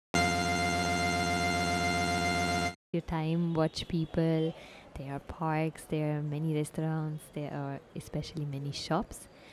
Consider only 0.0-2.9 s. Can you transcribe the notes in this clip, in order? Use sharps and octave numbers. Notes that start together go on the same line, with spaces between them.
F2 F5 C7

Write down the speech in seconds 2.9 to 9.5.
your time, watch people. There are parks, there are many restaurants, there are especially many shops,